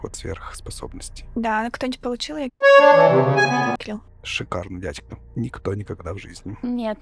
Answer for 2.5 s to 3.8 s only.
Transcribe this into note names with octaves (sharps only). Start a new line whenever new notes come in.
C#5
D4
E3
C3
C#3
G#5
B3
A#2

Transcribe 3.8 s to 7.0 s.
Кирилл? Шикарный дядька. Никто никогда в жизни. Нет,